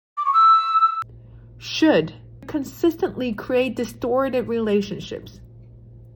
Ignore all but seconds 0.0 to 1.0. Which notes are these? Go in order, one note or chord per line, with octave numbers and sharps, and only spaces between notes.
D6
C#6
E6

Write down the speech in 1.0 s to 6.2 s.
Should consistently create distorted relationships.